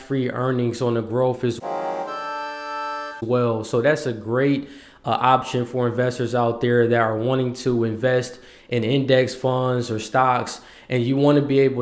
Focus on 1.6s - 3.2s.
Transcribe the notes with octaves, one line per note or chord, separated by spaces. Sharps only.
D#3 F3 F#3 G#3 A#3 C4
D4 A4 E6 G6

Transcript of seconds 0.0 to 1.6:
free earnings on the growth as